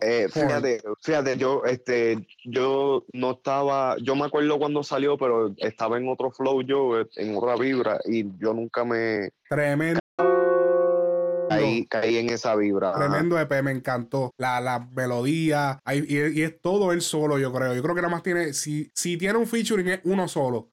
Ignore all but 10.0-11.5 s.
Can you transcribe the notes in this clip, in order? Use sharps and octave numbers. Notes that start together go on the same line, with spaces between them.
F3 F#4 C#6